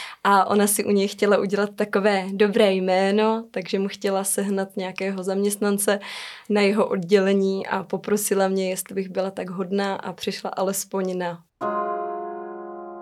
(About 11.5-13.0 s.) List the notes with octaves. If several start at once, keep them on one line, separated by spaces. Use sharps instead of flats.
F#3 G#3 F4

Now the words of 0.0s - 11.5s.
a ona si u něj chtěla udělat takové dobré jméno, takže mu chtěla sehnat nějakého zaměstnance na jeho oddělení a poprosila mě, jestli bych byla tak hodná a přišla alespoň na